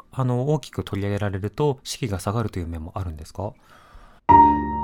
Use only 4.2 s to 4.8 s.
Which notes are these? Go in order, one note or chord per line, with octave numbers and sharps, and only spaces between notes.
D2 A#5